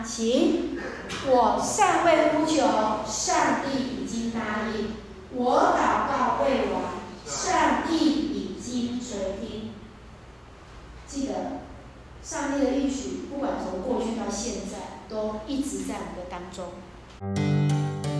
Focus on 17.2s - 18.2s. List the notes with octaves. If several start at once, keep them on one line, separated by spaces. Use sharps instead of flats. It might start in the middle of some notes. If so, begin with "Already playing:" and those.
Already playing: G2
D3
G2
D3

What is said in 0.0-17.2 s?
请，我尚未呼求，上帝已经答应；我祷告未完，上帝已经垂听。记得。上帝的应许，不管从过去到现在，都一直在我们的当中。